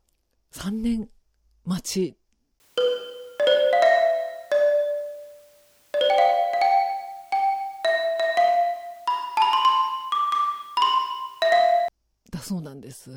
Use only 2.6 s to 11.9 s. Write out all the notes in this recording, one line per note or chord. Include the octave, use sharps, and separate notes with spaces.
B4
D5
C5
F5
E5
D5
D5
C5
G5
F5
F5
G5
G5
E5
E5
F5
B5
A5
B5
C6
C6
D6
D6
B5
C6
E5
F5